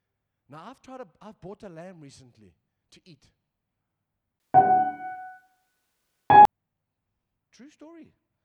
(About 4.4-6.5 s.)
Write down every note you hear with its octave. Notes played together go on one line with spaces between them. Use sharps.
F#5
G#5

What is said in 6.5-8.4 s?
True story.